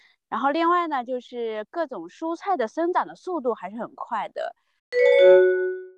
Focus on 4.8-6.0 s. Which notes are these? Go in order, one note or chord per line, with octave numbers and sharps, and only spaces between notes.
B4
C#5
A5
C#5
F#4